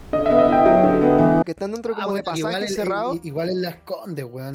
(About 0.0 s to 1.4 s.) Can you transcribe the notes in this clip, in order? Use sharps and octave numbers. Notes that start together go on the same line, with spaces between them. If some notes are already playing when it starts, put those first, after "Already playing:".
D3 D#5
B3 E5
D#5
E4 G5
F#3
D3
B3
E3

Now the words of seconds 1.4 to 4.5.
que están dentro Ah, como de bueno, igual, pasajes cerrados. igual en las condes, weón.